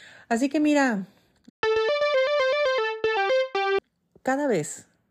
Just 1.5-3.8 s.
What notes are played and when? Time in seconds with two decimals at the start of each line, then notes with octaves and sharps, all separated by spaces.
1.63 A4
1.76 A4
1.89 D5
2.01 D5
2.14 C5
2.27 D5
2.39 C5
2.52 D5
2.65 C5
2.78 A4
3.04 A4
3.17 G4
3.29 C5
3.55 G4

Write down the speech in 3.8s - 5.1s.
cada vez